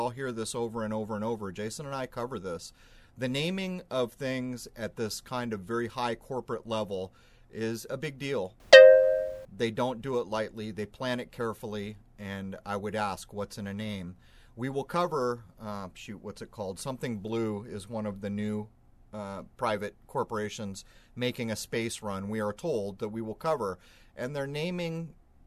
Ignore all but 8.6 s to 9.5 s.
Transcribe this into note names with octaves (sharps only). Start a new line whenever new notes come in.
C5 D#5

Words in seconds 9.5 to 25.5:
They don't do it lightly, they plan it carefully, and I would ask, what's in a name? We will cover, uh, shoot, what's it called? Something Blue is one of the new uh, private corporations making a space run, we are told that we will cover. And they're naming